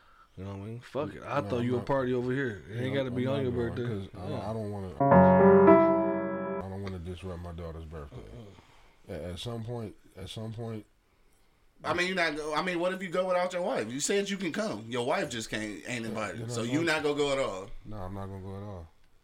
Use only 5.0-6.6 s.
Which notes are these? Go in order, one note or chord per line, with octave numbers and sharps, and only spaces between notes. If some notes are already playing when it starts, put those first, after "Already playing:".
Already playing: C#3
F#2
G3
E4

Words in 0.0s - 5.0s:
You know what I mean? Fuck it. I No, thought I'm you a party over here. It ain't got to be on your birthday. Because I, I don't want to.